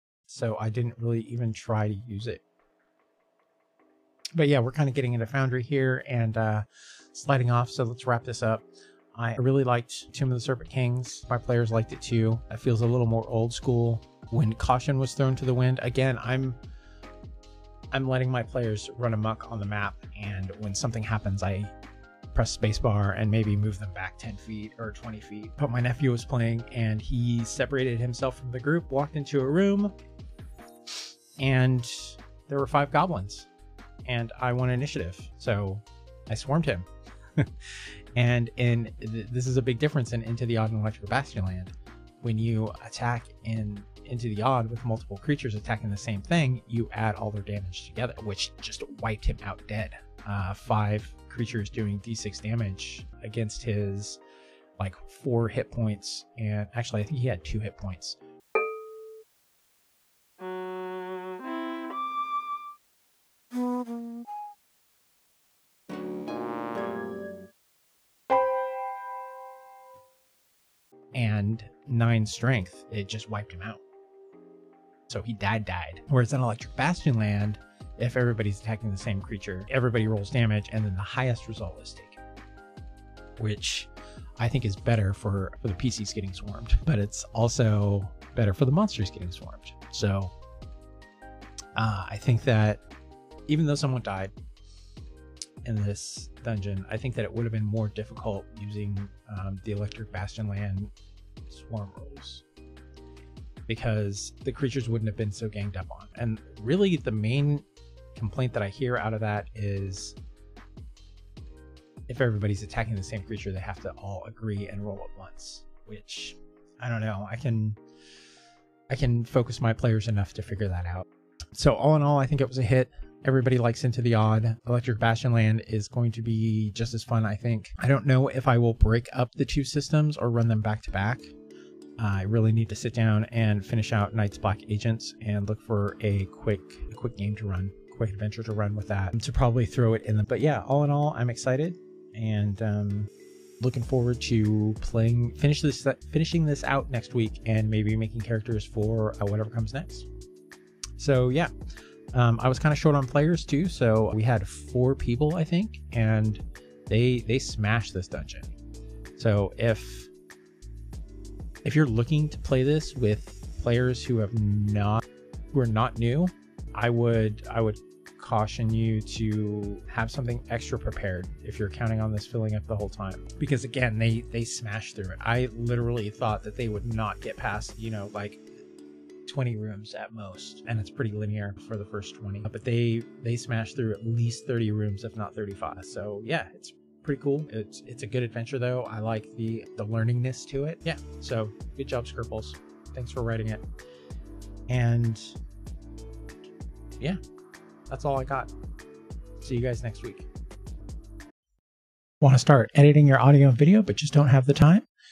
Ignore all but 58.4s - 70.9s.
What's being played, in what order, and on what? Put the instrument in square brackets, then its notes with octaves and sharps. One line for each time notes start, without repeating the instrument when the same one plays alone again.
[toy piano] A4
[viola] F#3
C4 E4
D6
[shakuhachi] B3
A#3
G#5
[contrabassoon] D2 [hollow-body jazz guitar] F#3 C#4 F#4
[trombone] A#2 [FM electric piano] D#4 F#4 [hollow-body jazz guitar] G#5
[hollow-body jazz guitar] F#2 G3 [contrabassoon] C3 [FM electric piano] A3 D5 G#6
[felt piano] C5 G5 B5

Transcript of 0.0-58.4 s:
so I didn't really even try to use it. but yeah, we're kind of getting into Foundry here and uh, sliding off. So let's wrap this up. I really liked Tomb of the Serpent Kings. My players liked it too. It feels a little more old school. When caution was thrown to the wind, again, I'm I'm letting my players run amok on the map, and when something happens, I press spacebar and maybe move them back 10 feet or 20 feet. But my nephew was playing, and he separated himself from the group, walked into a room, and there were five goblins, and I won initiative. So I swarmed him. and in th- this is a big difference in Into the Odd and Electric Bastionland. When you attack in Into the Odd with multiple creatures attacking the same thing, you add all their damage together, which just wiped him out dead. Uh, five creatures doing d6 damage against his like four hit points, and actually, I think he had two hit points